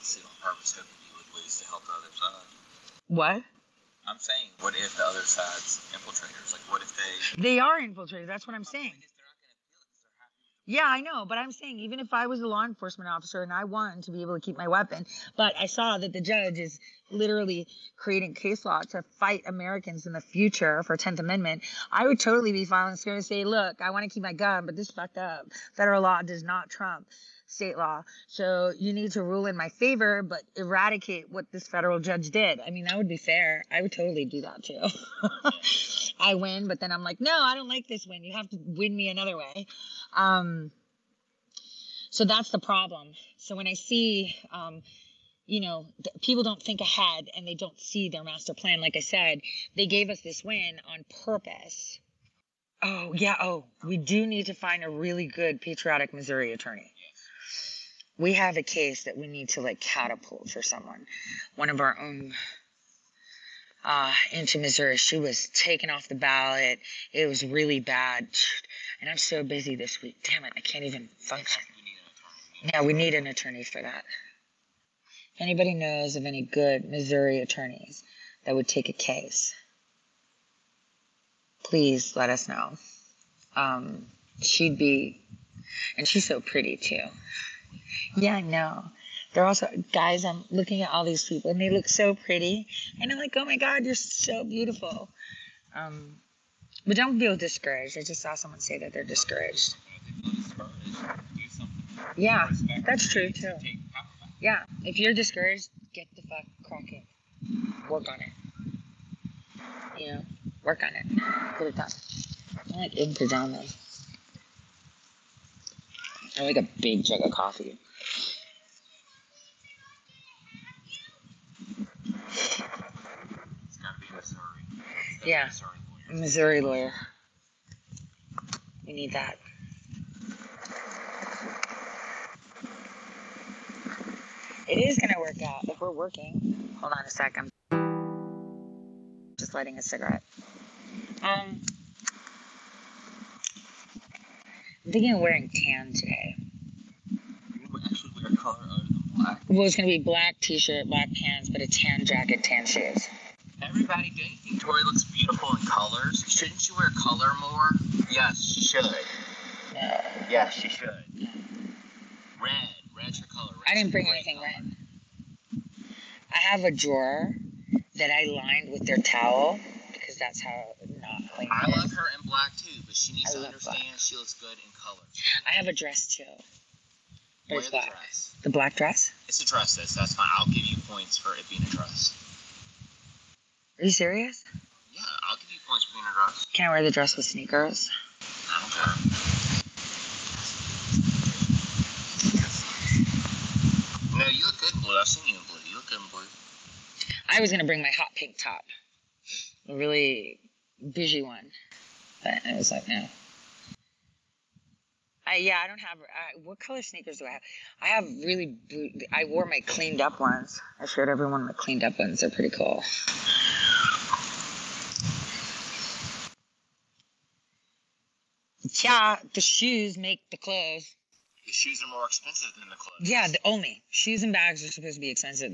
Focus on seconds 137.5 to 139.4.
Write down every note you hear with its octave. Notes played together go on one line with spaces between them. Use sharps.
E3 G3 B3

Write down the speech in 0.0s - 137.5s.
suit on purpose, hoping you would lose to help the other side. What? I'm saying, what if the other side's infiltrators? Like, what if they? They are infiltrators. That's what I'm saying. Yeah, I know, but I'm saying even if I was a law enforcement officer and I wanted to be able to keep my weapon, but I saw that the judge is literally creating case law to fight Americans in the future for 10th Amendment, I would totally be filing suit and say, look, I want to keep my gun, but this fucked up. Federal law does not trump state law. So you need to rule in my favor, but eradicate what this federal judge did. I mean, that would be fair. I would totally do that too. I win, but then I'm like, no, I don't like this win. You have to win me another way. Um, so that's the problem. So when I see, um, you know, th- people don't think ahead and they don't see their master plan. Like I said, they gave us this win on purpose. Oh, yeah. Oh, we do need to find a really good patriotic Missouri attorney. We have a case that we need to like catapult for someone. One of our own uh, into Missouri. She was taken off the ballot. It was really bad. And I'm so busy this week. Damn it, I can't even function. Yeah, we need an attorney for that. If anybody knows of any good Missouri attorneys that would take a case, please let us know. Um, she'd be, and she's so pretty too. Yeah, I know. They're also guys i'm looking at all these people and they look so pretty. And i'm like oh my god you're so beautiful. Um, but don't feel discouraged. I just saw someone say that they're discouraged. Yeah that's true too yeah, if you're discouraged, get the fuck cracking. Work on it. You know, work on it. Get it done. I'm like in pajamas. I like a big jug of coffee. It's gotta be Missouri. Yeah. Missouri lawyer. Missouri lawyer. We need that. It is gonna work out if we're working. Hold on a sec. I'm